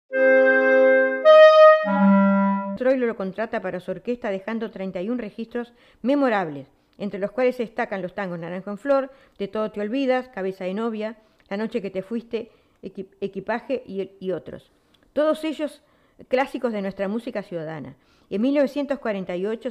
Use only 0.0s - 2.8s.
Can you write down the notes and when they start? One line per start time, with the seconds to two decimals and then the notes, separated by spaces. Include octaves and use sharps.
0.12 C4 E4 G#4 C5
1.24 D#5
1.85 G3 C#4
1.98 G3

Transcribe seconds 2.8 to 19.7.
Troilo lo contrata para su orquesta dejando 31 registros memorables, entre los cuales destacan los tangos Naranjo en Flor, De Todo Te Olvidas, Cabeza de Novia, La Noche que Te Fuiste, Equipaje y otros. Todos ellos clásicos de nuestra música ciudadana. En 1948